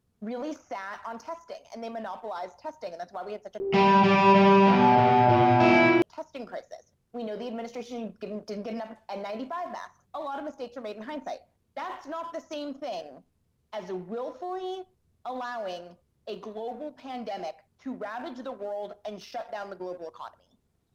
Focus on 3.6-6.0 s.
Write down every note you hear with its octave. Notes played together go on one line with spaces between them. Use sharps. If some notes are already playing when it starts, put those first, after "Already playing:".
Already playing: G4
G3
G3
G3
B2
B2
B2 F4
E4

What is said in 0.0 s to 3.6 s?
really sat on testing and they monopolized testing, and that's why we had such a